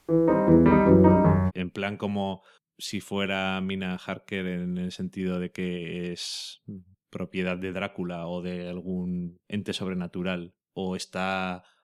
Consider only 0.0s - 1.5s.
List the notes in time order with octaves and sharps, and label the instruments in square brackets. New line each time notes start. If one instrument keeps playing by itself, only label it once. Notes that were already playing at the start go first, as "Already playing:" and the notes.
[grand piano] E3
G3 C4 D#4
[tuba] E2 [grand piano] E3
[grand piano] G3 D#4
[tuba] F#2 [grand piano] E3
[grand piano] G3 D#4
F#2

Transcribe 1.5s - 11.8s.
En plan como si fuera Mina Harker en el sentido de que es propiedad de Drácula o de algún ente sobrenatural o está